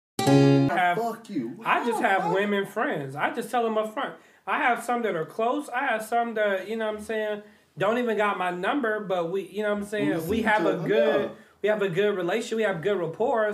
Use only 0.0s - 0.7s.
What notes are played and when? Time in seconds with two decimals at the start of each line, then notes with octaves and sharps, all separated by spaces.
0.19 G4
0.26 C#3 C#4 F4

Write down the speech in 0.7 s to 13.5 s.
have. Fuck you. I just have fuck? women friends. I just tell them up front. I have some that are close. I have some that you know what I'm saying don't even got my number, but we you know what I'm saying We we, have a good yeah. we have a good relation. We have good rapport.